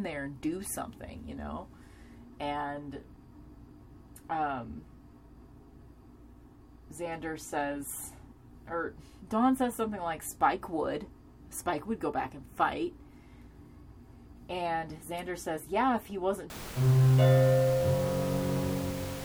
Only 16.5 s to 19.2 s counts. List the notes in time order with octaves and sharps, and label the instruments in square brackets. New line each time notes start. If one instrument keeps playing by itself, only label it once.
[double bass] C3
[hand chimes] C5 D#5 F5
[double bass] F#2 C#3